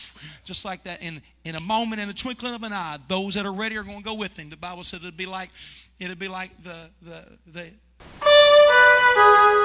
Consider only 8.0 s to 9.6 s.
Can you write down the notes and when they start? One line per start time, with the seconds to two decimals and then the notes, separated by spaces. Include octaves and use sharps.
8.23 D5
8.69 B4
9.16 G#4